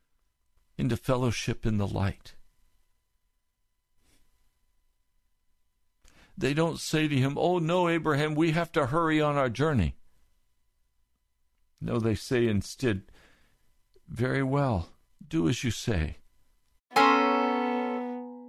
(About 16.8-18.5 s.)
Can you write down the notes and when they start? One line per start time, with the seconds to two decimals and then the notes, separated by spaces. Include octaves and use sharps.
16.96 B3 C#4 A4 G#5 A#5 C6